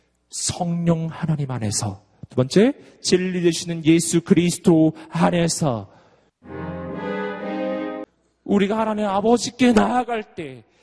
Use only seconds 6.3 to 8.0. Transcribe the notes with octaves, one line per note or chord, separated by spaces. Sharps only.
F2 C3 D#3 G#3
G3 D4 G#4 B4
G3 C4 D#4 G#4